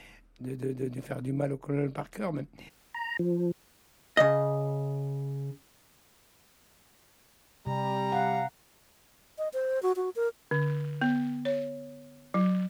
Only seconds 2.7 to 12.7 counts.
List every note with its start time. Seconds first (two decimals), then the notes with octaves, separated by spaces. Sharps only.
2.94 A#5
3.19 F3
4.17 C#3 D#5
7.67 C3 G3 A#5
8.12 F5 F#5
9.38 D#5
9.54 C5
9.83 F#4
9.96 F#4
10.16 A#4
10.51 D3
11.01 B3
11.45 C#5
12.34 F#3